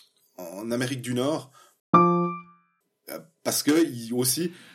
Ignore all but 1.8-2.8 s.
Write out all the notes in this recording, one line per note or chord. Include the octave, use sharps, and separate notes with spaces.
F3 D6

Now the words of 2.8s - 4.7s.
euh, parce que aussi